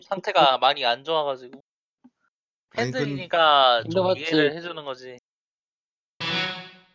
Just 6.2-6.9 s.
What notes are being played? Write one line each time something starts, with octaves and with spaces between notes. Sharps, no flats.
E3
F#3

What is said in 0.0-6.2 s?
상태가 많이 안 좋아가지고. 아니, 그- 팬들이니까 좀 Kingdom Hearts- 이해를 해주는 거지.